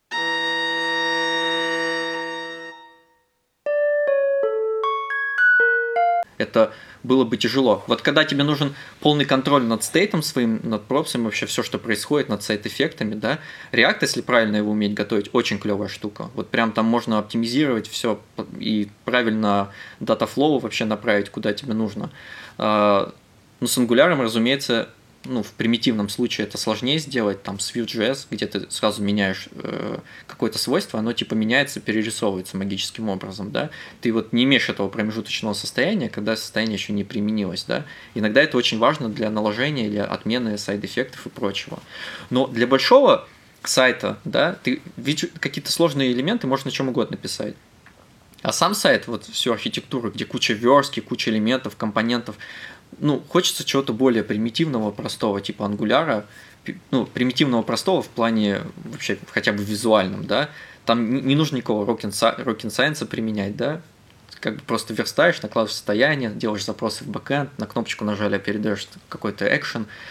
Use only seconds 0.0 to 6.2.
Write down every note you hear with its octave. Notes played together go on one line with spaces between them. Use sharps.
E3 A#5
D5
C#5
A4
C#6
G#6
F#6
A#4
F5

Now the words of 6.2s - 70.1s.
Это было бы тяжело. Вот когда тебе нужен полный контроль над стейтом своим, над пропсами, вообще все, что происходит, над сайт-эффектами, да, React, если правильно его уметь готовить, очень клевая штука. Вот прям там можно оптимизировать все и правильно data flow вообще направить, куда тебе нужно. Но с Angular, разумеется, ну, в примитивном случае это сложнее сделать, там, с Vue.js, где ты сразу меняешь э, какое-то свойство, оно типа меняется, перерисовывается магическим образом, да, ты вот не имеешь этого промежуточного состояния, когда состояние еще не применилось, да, иногда это очень важно для наложения или отмены side effect ов и прочего. Но для большого сайта, да, ты какие-то сложные элементы можешь на чем угодно писать. А сам сайт, вот всю архитектуру, где куча верстки, куча элементов, компонентов, ну, хочется чего-то более примитивного, простого, типа ангуляра, ну, примитивного, простого в плане вообще хотя бы визуальном, да, там не нужно никакого rocket применять, да, как бы просто верстаешь, накладываешь состояние, делаешь запросы в бэкэнд, на кнопочку нажали, а передаешь какой-то экшен,